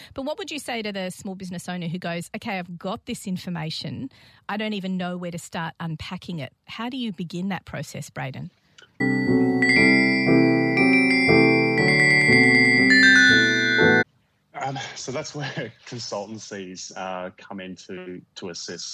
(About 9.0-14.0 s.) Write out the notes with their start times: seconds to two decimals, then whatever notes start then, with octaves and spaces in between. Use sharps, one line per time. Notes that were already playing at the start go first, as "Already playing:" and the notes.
Already playing: C3 G3 D4 A4 B6
9.26 B2 F#3 C4 F#4 A4
9.62 B6
9.69 C7
9.76 C3 G3 C4 E4 A4 D7
10.26 C3 E3 A3 E4 G4
10.77 F#3 C4 G4 D7
10.93 D7
11.11 C7
11.27 C3 E3 A3 E4 G4
11.78 D3 F#3 A3 B6
11.88 C7
12.00 B6
12.11 C7
12.21 B6
12.28 B2 A3 C4 F#4 C7
12.44 B6
12.55 C7
12.65 B6
12.77 G3 C4 G4 B6
12.90 A6
13.03 G6
13.16 F#6
13.29 B2 A3 E4
13.78 A2 E3 B3 F#4 A4